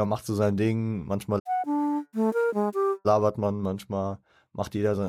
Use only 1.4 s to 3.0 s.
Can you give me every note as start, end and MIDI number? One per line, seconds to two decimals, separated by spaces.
1.47 1.62 78
1.66 1.98 62
2.15 2.33 57
2.34 2.53 70
2.54 2.69 56
2.74 2.91 67